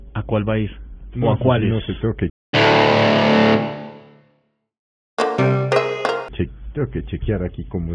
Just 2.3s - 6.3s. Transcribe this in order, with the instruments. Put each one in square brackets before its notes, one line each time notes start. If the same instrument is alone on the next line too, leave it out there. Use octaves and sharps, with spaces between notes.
[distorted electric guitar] D2 A2
[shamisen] D3 F3 A#3
[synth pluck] C3 [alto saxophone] G3
[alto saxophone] G#4 [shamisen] A#4 E5 [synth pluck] C5
[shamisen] F3 A#4